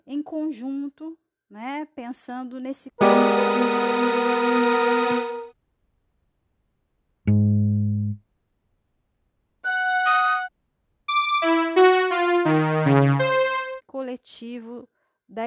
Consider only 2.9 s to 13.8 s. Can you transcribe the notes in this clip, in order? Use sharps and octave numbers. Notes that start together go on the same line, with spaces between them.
G#3 B3 G4 A#4 D5 D#6
G#2
F#5 F#6
D#6
D6
E4
F#4
F4
D#3
C#3
C5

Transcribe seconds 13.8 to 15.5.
coletivo da